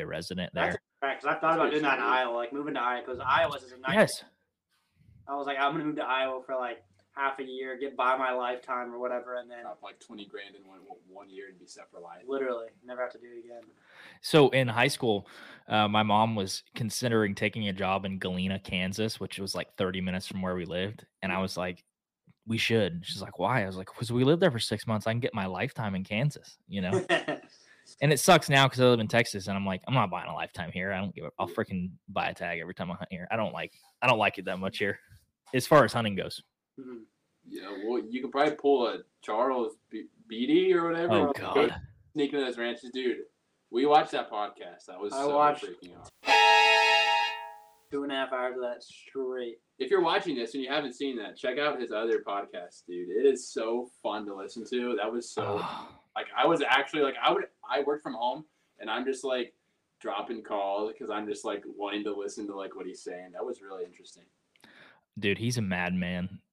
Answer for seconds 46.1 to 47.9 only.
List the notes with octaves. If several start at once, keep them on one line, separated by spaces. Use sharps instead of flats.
A4 E5 G#5 A#5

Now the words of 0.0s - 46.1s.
a resident there. That's Because I thought about doing that in Iowa, like moving to Iowa, because Iowa is a nice. yes, I was like, I'm gonna move to Iowa for like half a year, get by my lifetime or whatever, and then Drop like twenty grand in one one year and be set for life. literally never have to do it again. So in high school, uh, my mom was considering taking a job in Galena, Kansas, which was like 30 minutes from where we lived. And I was like, we should. She's like, why? I was like, because we lived there for six months. I can get my lifetime in Kansas, you know? and it sucks now because I live in Texas and I'm like, I'm not buying a lifetime here. I don't give a, I'll freaking buy a tag every time I hunt here. I don't like, I don't like it that much here as far as hunting goes. Mhm. Yeah, well, you could probably pull a Charles Be- Beatty or whatever. Oh, Go God. sneak into those ranches, dude. We watched that podcast. That was I so watched freaking awesome.